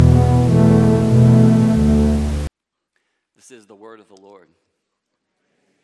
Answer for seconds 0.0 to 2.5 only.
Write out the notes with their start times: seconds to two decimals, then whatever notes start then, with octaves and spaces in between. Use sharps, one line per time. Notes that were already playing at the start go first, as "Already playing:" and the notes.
Already playing: E2 B2
0.13 B3
0.46 E2 B2 A3
1.10 E2 B2 A3
1.75 D2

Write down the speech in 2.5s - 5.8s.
This is the word of the Lord.